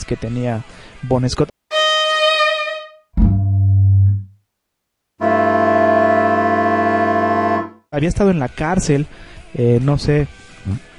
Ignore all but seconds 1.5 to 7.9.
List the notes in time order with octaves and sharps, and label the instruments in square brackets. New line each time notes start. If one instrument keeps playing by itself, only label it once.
[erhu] D#5
[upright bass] G2 A#3
[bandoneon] G2 A3 E4 F4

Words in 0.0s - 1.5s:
que tenía Bon Scott.